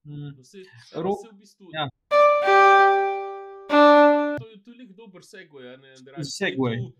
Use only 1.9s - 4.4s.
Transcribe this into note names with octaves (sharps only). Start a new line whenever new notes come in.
D5
G4
D4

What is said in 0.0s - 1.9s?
Mm. No, se, evo, se v bistvu, ja.